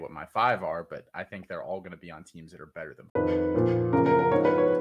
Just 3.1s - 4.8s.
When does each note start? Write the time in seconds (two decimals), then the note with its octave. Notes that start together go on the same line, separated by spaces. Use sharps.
3.15 F2 D#3 B4
3.54 A#2 F3
3.93 F#2 C#3 F3 A#4
4.06 A#4
4.19 A#4
4.32 G#2 F3 C#5
4.45 B4
4.58 C#5